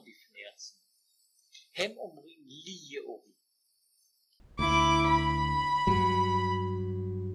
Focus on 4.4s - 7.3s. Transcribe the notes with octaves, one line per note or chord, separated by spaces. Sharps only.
D2 E4 D6
B5
G2 F#3